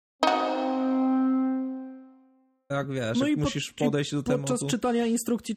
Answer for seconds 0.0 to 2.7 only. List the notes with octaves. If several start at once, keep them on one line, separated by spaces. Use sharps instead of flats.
C4 D#4 F#4